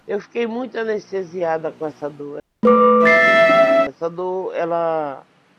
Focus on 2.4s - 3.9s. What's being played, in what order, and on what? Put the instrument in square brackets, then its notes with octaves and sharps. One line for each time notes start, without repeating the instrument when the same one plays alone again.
[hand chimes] A3 B4 D6
[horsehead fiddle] E5 [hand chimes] A6 C7
[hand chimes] C#4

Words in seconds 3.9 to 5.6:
Essa dor, ela,